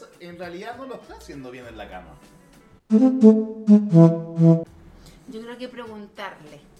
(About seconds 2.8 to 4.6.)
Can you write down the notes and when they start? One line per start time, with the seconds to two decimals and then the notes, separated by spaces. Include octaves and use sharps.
2.91 A3
2.99 C4
3.21 A3
3.67 G#3
3.91 E3
4.37 E3